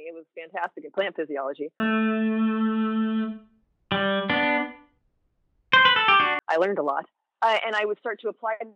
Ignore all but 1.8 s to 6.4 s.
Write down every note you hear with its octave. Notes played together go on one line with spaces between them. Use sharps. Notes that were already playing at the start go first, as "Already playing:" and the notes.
Already playing: A3
G3
B3 D4
C5
B4
A4
G4
D4 F#4